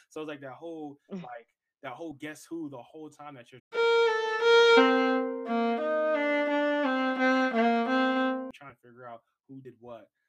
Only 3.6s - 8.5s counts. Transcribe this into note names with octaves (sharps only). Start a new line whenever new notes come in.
A#4
A4
A#4
C4
A#3
D#4
D4
D4
C4
C4
A#3
C4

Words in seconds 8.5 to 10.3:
trying to figure out who did what.